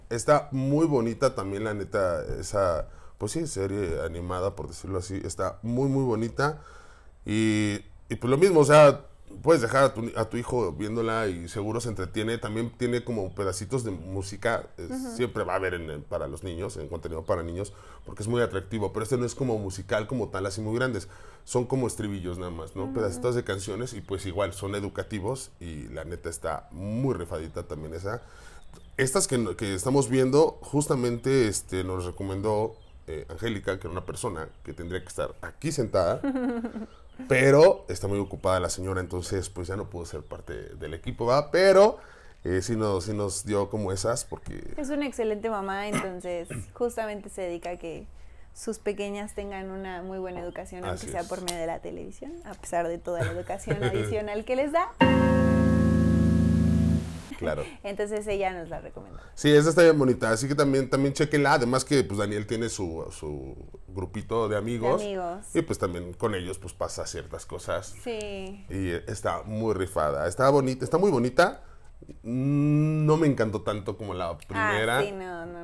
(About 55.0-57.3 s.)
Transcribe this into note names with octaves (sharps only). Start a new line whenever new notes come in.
E2 A2 F#3 C4 C5 A#5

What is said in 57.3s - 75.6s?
Claro. Entonces ella nos la recomendó. sí, esa está bien bonita, así que también, también chequenla, además que pues Daniel tiene su, su grupito de amigos, De amigos. y pues también con ellos pues pasa ciertas cosas Sí. Y está muy rifada. Está bonita, está muy bonita. No me encantó tanto como la primera. Ah, sí, no, no, no.